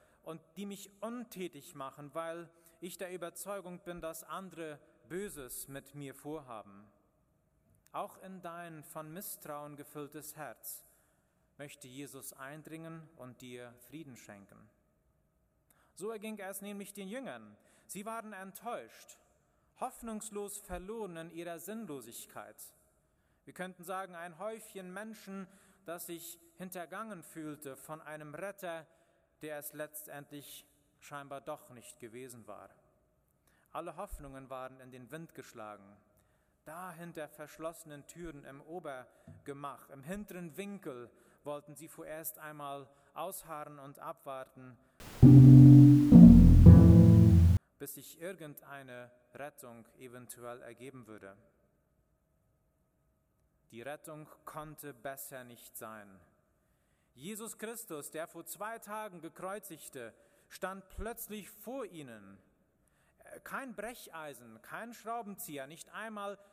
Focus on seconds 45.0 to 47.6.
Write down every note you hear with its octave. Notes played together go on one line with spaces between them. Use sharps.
C3 B3 C4 D4
F3 A#3 B3
E1
F2 A2 E3